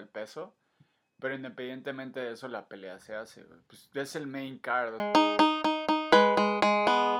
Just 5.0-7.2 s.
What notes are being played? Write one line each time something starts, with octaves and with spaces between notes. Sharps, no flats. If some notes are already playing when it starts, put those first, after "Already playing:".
Already playing: G#3
D#4
D#4
D#4
D#4
G#3 B4
G#3
G#3
B3